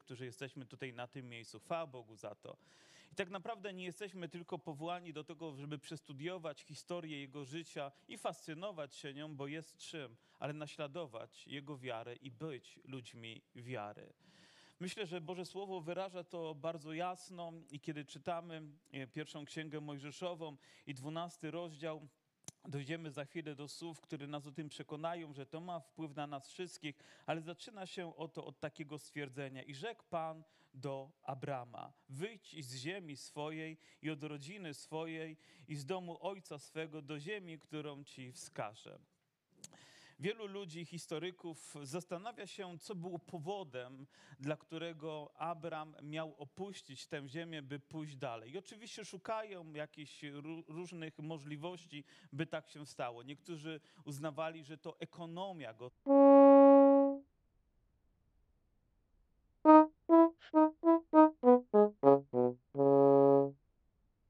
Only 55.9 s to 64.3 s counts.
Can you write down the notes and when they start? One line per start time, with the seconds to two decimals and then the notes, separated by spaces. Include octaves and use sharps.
56.09 C#4
59.65 D#4
60.10 E4
60.55 D#4
60.85 E4
61.14 D#4
61.45 B3
61.74 G#3
62.04 C#3
62.33 B2
62.78 C#3